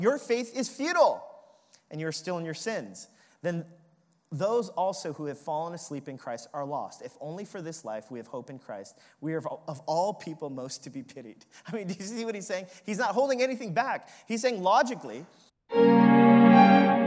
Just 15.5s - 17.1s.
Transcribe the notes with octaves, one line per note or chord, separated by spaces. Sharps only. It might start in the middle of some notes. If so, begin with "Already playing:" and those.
C#3 G3 A#3 C#4 A#4
G5